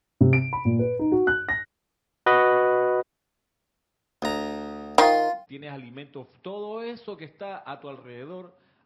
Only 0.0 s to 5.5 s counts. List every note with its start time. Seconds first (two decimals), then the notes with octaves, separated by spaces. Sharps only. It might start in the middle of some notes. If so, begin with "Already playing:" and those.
0.21 C3
0.33 D7
0.53 B5
0.65 A#2
0.79 B4
0.99 D#4
1.12 F#4
1.27 F#6
1.49 A#6
2.26 F#4 B4 D#5
4.22 D2 A#5
4.98 D#3 F4 C6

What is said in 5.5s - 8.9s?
tienes alimentos, todo eso que está a tu alrededor